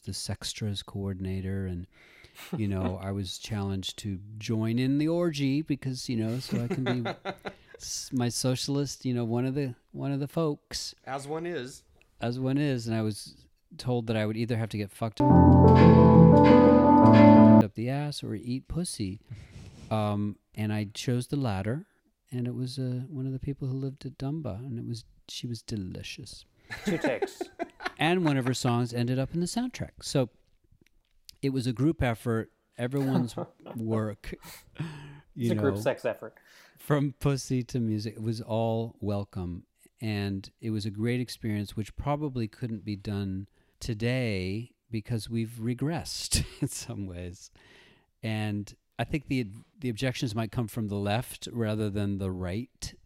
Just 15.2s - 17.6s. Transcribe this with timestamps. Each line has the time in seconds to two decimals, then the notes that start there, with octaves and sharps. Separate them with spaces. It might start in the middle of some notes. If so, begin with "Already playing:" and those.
Already playing: C3 D4
15.30 F2
15.47 C3
15.64 A3
15.81 E3
15.98 E3
16.15 E3
16.32 D4
16.50 B3
16.67 B3
16.84 D4
17.02 A2
17.18 D4
17.36 A2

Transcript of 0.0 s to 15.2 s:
the sextras coordinator, and you know, I was challenged to join in the orgy because you know, so I can be my socialist. You know, one of the one of the folks, as one is, as one is, and I was told that I would either have to get fucked